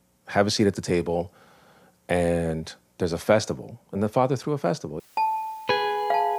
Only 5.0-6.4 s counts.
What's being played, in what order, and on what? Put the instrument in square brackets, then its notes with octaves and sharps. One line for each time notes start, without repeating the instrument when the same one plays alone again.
[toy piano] A5
[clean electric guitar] G#4 B4
[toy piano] F5 A5